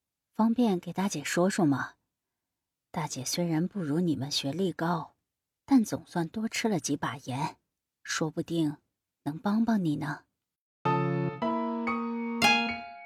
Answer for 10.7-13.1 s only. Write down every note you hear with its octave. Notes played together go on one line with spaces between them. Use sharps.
C#3 F3 A4 A5 D#6
A#3 E4 E5 B5
C#6 D#6 C#7
F5 G#5
C#7